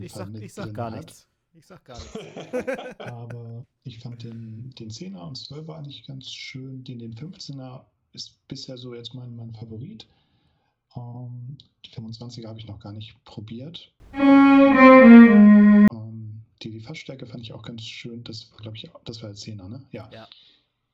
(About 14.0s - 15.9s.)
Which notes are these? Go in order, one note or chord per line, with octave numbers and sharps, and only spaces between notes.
C#4
C4
A#3
G#3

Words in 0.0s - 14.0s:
Ich sag, ich sag gar nichts. Ich sag gar nichts. Aber ich fand den, den 10er und 12er eigentlich ganz schön. Den, den 15er ist bisher so jetzt mein, mein Favorit. Ähm, die 25er habe ich noch gar nicht probiert.